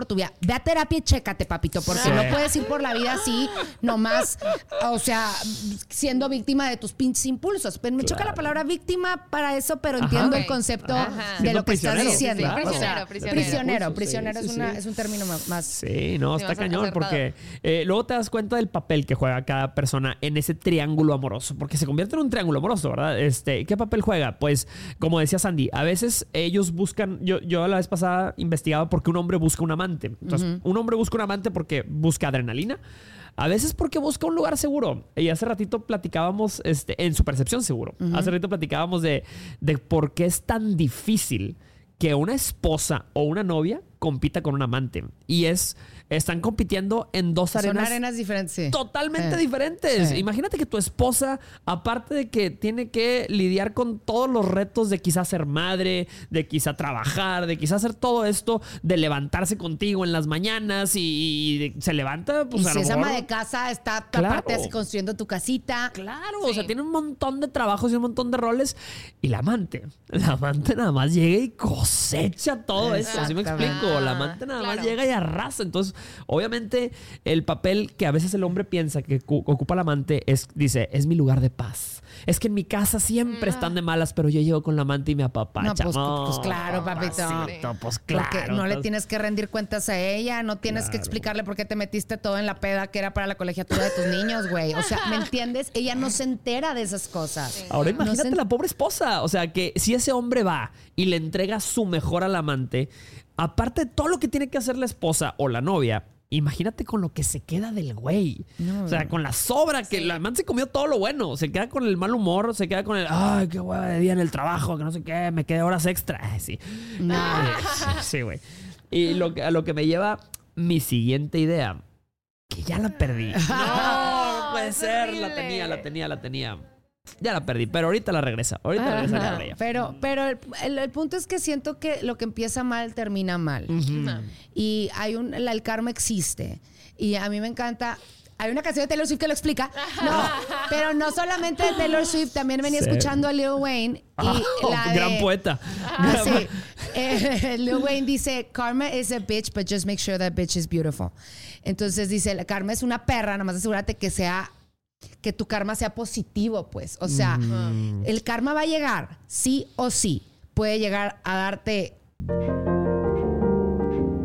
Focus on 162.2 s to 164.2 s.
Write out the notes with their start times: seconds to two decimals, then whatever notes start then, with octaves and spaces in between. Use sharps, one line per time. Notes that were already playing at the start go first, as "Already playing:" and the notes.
Already playing: F1
162.28 F3 A#4 D5
162.47 C3 C5 D#5
162.66 F3 C5 D#5
162.85 F3 A#4 D5
163.04 D2 G4 A#4
163.23 D2
163.41 G3 G4 A#4
163.61 D2
163.79 D4 G4 A#4
163.98 F2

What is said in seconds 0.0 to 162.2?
tu vida. Ve a terapia y chécate, papito, porque Sí. no puedes ir por la vida así, nomás, o sea, siendo víctima de tus pinches impulsos. Pero me choca la palabra víctima para eso, pero Ajá. entiendo el concepto Ajá. de lo que estás prisionero. diciendo. Sí, sí, sí. O sea, Prisionero, prisionero. prisionero, Sí, prisionero sí, es, una- sí. es un término más. Sí, no, Sí, está cañón acertado. porque eh, luego te das cuenta del papel que juega cada persona en ese triángulo amoroso, porque se convierte en un triángulo amoroso, ¿verdad? Este, ¿qué papel juega? Pues, como decía Sandy, a veces ellos buscan, yo, yo la vez pasada investigaba porque un hombre busca un amante. Entonces, un hombre busca un amante porque busca adrenalina. A veces porque busca un lugar seguro. Y hace ratito platicábamos, este, en su percepción seguro. Hace ratito platicábamos de, de por qué es tan difícil que una esposa o una novia compita con un amante. Y es, están compitiendo en dos Son arenas, arenas diferentes. sí. totalmente Eh. diferentes. Imagínate que tu esposa, aparte de que tiene que lidiar con todos los retos de quizás ser madre, de quizá trabajar, de quizás hacer todo esto, de levantarse contigo en las mañanas y, se levanta, pues y a si lo es mejor- ama de casa, está Claro. aparte así construyendo tu casita. Claro, Sí. o sea, tiene un montón de trabajos y un montón de roles. Y la amante, la amante nada más llega y cosecha todo eso, ¿sí me explico? Todo. La amante nada más llega y arrasa. Entonces, obviamente, el papel que a veces el hombre piensa que cu- ocupa el amante es, dice, es mi lugar de paz. Es que en mi casa siempre Mm. están de malas, pero yo llego con la amante y me apapacha. No, pues, pues, claro, papito. papacito, pues claro. Porque no le pues, tienes que rendir cuentas a ella, no tienes que explicarle por qué te metiste todo en la peda que era para la colegiatura de tus niños, güey. O sea, ¿me entiendes? Ella no se entera de esas cosas. Ahora No imagínate se- la pobre esposa. O sea, que si ese hombre va y le entrega su mejor al amante, aparte de todo lo que tiene que hacer la esposa o la novia, imagínate con lo que se queda del güey. No. o sea, con la sobra, que Sí. la amante se comió todo lo bueno. Se queda con el mal humor, se queda con el, ay, qué hueva de día en el trabajo, que no sé qué, me quedé horas extra. Ay, sí. No. Sí, güey. Y lo que, a lo que me lleva mi siguiente idea, que ya la perdí. No, no puede ser, la tenía, la tenía, la tenía. Ya la perdí, pero ahorita la regresa. Ahorita regresa Ajá. con ella. Pero, pero el, el- el punto es que siento que lo que empieza mal termina mal. No. Y hay un, la- el karma existe. Y a mí me encanta. Hay una canción de Taylor Swift que lo explica. No, pero no solamente de Taylor Swift, también venía Sí. escuchando a Lil Wayne. Y Oh, la de- gran poeta. Ah, sí. Eh, Lil Wayne dice, Karma is a bitch, but just make sure that bitch is beautiful. Entonces dice, la karma es una perra, nomás asegúrate que sea, que tu karma sea positivo, pues. O sea, el karma va a llegar, sí o sí. Puede llegar a darte